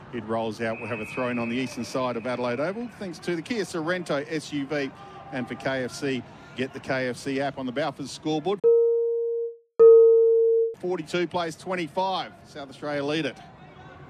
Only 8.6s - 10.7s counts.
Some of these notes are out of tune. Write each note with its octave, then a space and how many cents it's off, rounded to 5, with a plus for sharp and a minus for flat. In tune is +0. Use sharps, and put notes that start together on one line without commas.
A#4 -5
A#4 -40